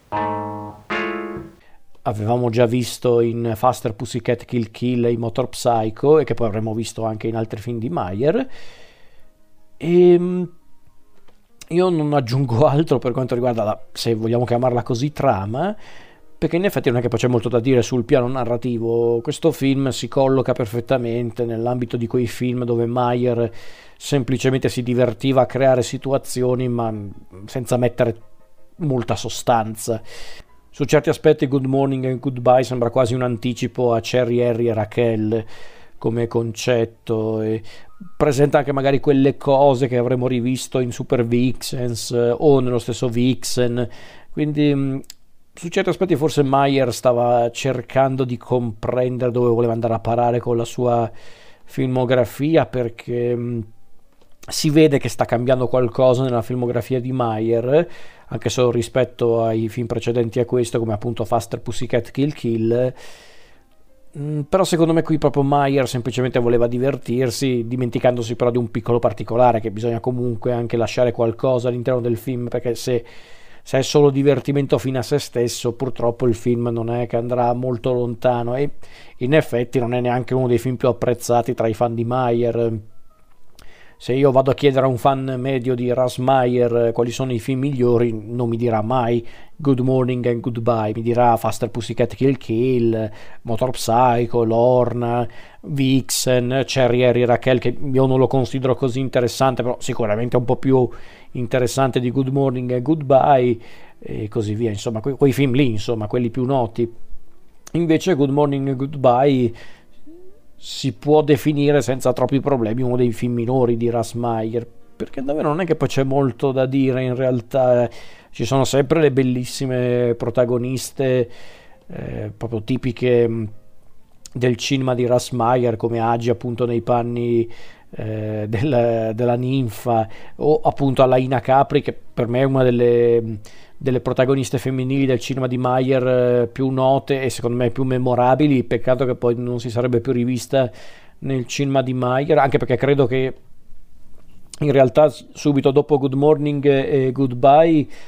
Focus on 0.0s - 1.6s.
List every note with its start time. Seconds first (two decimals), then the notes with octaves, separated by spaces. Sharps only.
0.12 G#2 A3
0.90 G#3 A3 E4 F4 G#4 C#5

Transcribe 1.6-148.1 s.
avevamo già visto in Faster Pussycat Kill Kill e Motor Psycho e che poi avremmo visto anche in altri film di Mayer. E ehm, io non aggiungo altro per quanto riguarda la, se vogliamo chiamarla così, trama, perché in effetti non è che poi c'è molto da dire sul piano narrativo. Questo film si colloca perfettamente nell'ambito di quei film dove Mayer semplicemente si divertiva a creare situazioni ma senza mettere molta sostanza. Su certi aspetti Good Morning and Goodbye sembra quasi un anticipo a Cherry, Harry e Raquel come concetto e presenta anche magari quelle cose che avremmo rivisto in Super Vixens eh, o nello stesso Vixen. Quindi mm, su certi aspetti forse Meyer stava cercando di comprendere dove voleva andare a parare con la sua filmografia perché mm, si vede che sta cambiando qualcosa nella filmografia di Meyer, anche solo rispetto ai film precedenti a questo, come appunto Faster Pussycat Kill Kill. Mm, però secondo me qui proprio Meyer semplicemente voleva divertirsi, dimenticandosi però di un piccolo particolare, che bisogna comunque anche lasciare qualcosa all'interno del film, perché se se è solo divertimento fino a se stesso, purtroppo il film non è che andrà molto lontano e in effetti non è neanche uno dei film più apprezzati tra i fan di Mayer se io vado a chiedere a un fan medio di Rasmayer quali sono i film migliori, non mi dirà mai Good Morning and Goodbye, mi dirà Faster Pussycat Kill Kill, Motor Psycho, Lorna, Vixen, Cherry Harry Raquel, che io non lo considero così interessante, però sicuramente è un po' più interessante di Good Morning and Goodbye e così via, insomma, que- quei film lì, insomma, quelli più noti. Invece Good Morning and Goodbye si può definire senza troppi problemi uno dei film minori di Rasmayer perché davvero non è che poi c'è molto da dire in realtà ci sono sempre le bellissime protagoniste eh, proprio tipiche mm, del cinema di Rasmayer come Agi appunto nei panni eh, del, della ninfa o appunto Alaina Capri che per me è una delle delle protagoniste femminili del cinema di Mayer eh, più note e secondo me più memorabili. Peccato che poi non si sarebbe più rivista nel cinema di Mayer, anche perché credo che in realtà subito dopo Good Morning e Goodbye